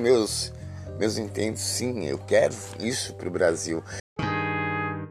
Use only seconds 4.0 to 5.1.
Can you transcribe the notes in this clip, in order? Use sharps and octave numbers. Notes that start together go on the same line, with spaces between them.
G2 D#3 G#4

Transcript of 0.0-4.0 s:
meus, meus intentos, sim, eu quero isso para o Brasil.